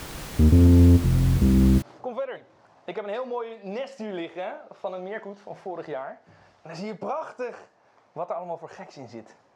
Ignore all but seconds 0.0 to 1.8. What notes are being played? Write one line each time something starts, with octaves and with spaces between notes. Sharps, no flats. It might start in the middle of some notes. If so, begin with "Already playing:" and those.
D#2
F2
F1
C2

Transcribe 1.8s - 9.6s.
Kom verder. Ik heb een heel mooi nest hier liggen van een meerkoet van vorig jaar. En dan zie je prachtig wat er allemaal voor geks in zit.